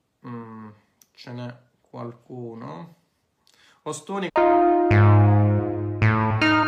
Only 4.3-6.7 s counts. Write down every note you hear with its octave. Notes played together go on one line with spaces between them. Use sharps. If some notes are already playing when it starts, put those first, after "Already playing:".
D#4 F4
G#2
A2
D#4 F6